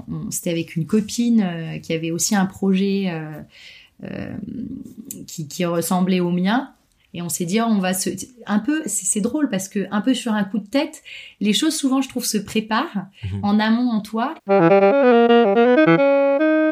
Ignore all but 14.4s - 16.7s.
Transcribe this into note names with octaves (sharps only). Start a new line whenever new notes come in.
G3
E3
G3
G3
C#4
B3
A#3
A#3
G3
A#3
B3
D#4
E3
C#4
D#4